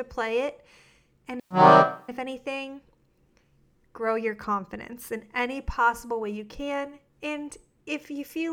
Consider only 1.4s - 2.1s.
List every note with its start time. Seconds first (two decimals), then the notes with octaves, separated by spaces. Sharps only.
1.53 F#3
1.56 D#3
1.59 C3
1.62 G3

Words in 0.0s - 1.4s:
to play it. And